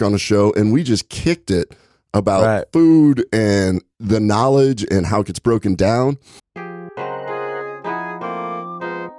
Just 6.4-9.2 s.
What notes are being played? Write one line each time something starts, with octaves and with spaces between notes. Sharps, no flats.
F3 G4 G#4
C#3 F#3 C4 A#4 C5 D#5 F#5
F4 G#4
F3 D#4 E4 F#4 G#4
A3 A#3 C4 F4 D6
G#3 B3 D#4 F4 C5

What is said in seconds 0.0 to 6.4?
on the show, and we just kicked it about Right. food and the knowledge and how it gets broken down.